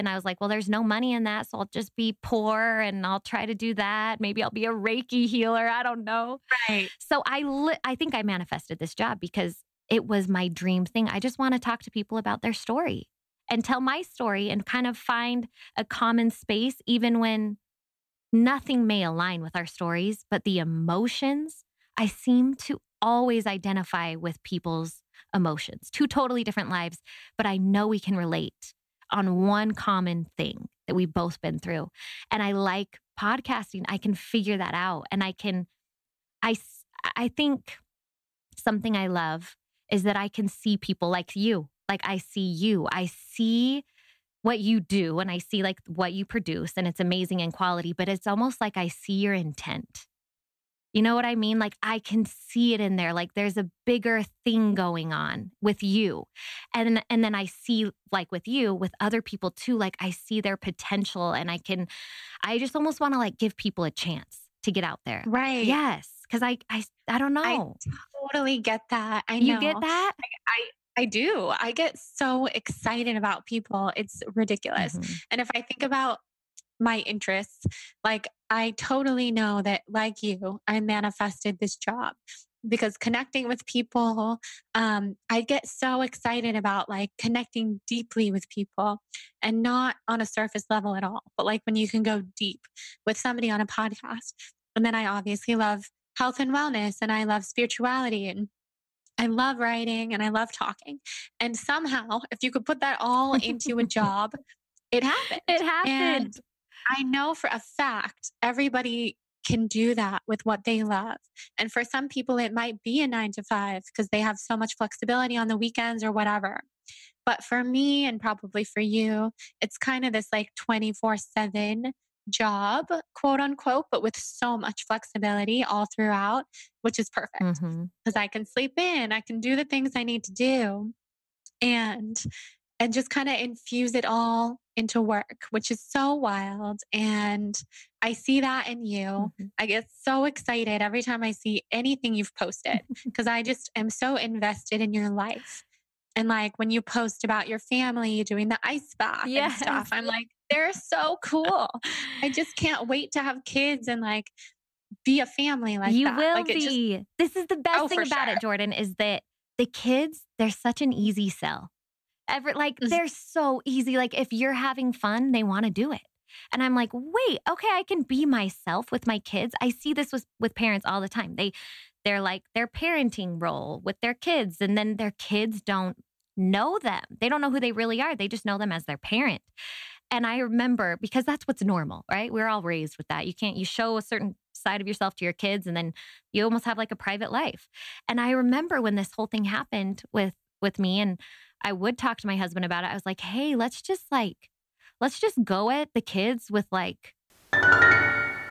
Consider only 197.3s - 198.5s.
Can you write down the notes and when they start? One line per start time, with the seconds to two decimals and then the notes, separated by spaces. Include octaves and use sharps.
197.53 A6
197.63 F#6
197.72 F6
197.82 A#6
197.91 C#7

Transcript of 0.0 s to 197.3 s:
And I was like, well, there's no money in that. So I'll just be poor and I'll try to do that. Maybe I'll be a Reiki healer. I don't know. Right. So I, li- I think I manifested this job because it was my dream thing. I just want to talk to people about their story and tell my story and kind of find a common space, even when nothing may align with our stories, but the emotions, I seem to always identify with people's emotions, two totally different lives, but I know we can relate on one common thing that we've both been through. And I like podcasting. I can figure that out. And I can, I, I think something I love is that I can see people like you. Like I see you. I see what you do and I see like what you produce and it's amazing in quality, but it's almost like I see your intent. You know what I mean? Like I can see it in there. Like there's a bigger thing going on with you. And and then I see like with you with other people too like I see their potential and I can I just almost want to like give people a chance to get out there. Right. Yes because I, I I don't know. I totally get that. I you get that. I, I do. I get so excited about people. It's ridiculous. Mm-hmm. And if I think about my interests, like I totally know that, like you, I manifested this job because connecting with people, um, I get so excited about like connecting deeply with people and not on a surface level at all, but like when you can go deep with somebody on a podcast. And then I obviously love health and wellness and I love spirituality and I love writing and I love talking. And somehow, if you could put that all into a job, it happened. It happened. And I know for a fact everybody can do that with what they love. And for some people, it might be a nine to five because they have so much flexibility on the weekends or whatever. But for me, and probably for you, it's kind of this like 24 7 job, quote unquote, but with so much flexibility all throughout, which is perfect because mm-hmm. I can sleep in, I can do the things I need to do and and just kind of infuse it all into work, which is so wild. And I see that in you. Mm-hmm. I get so excited every time I see anything you've posted because I just am so invested in your life. And like when you post about your family doing the ice bath yes. and stuff, I'm like, they're so cool. I just can't wait to have kids and like be a family like you that. will like be. Just, this is the best oh, thing about sure. it, Jordan, is that the kids, they're such an easy sell. Ever like mm-hmm. they're so easy. Like if you're having fun, they want to do it. And I'm like, wait, okay, I can be myself with my kids. I see this with with parents all the time. They they're like their parenting role with their kids, and then their kids don't know them. They don't know who they really are. They just know them as their parent. And I remember because that's what's normal, right? We're all raised with that. You can't, you show a certain side of yourself to your kids and then you almost have like a private life. And I remember when this whole thing happened with, with me and I would talk to my husband about it. I was like, hey, let's just like, let's just go at the kids with like